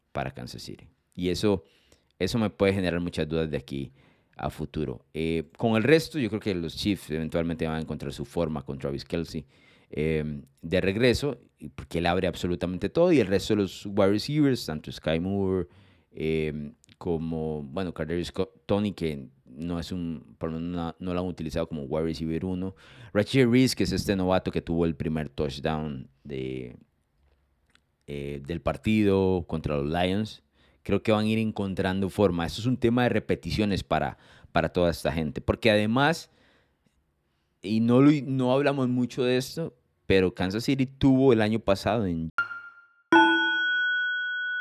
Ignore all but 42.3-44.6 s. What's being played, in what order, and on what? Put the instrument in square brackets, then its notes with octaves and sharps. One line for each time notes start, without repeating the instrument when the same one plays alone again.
[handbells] F6
[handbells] E4 A5 [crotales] F#6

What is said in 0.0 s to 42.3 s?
para Kansas City. Y eso, eso me puede generar muchas dudas de aquí a futuro. Eh, con el resto, yo creo que los Chiefs eventualmente van a encontrar su forma con Travis Kelsey. Em, de regreso, porque él abre absolutamente todo, y el resto de los wide receivers, tanto Sky Moore em, como, bueno, Carter Tony, que no es un, no, no, lo han utilizado como wide receiver 1. Rachel Reese, que es este novato que tuvo el primer touchdown de, eh, del partido contra los Lions. Creo que van a ir encontrando forma. Esto es un tema de repeticiones para, para toda esta gente, porque además y no, no hablamos mucho de esto, pero Kansas City tuvo el año pasado en